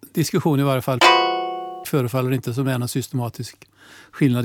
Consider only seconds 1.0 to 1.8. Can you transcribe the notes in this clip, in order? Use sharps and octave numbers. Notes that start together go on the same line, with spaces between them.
F3 G#3 F#4 B4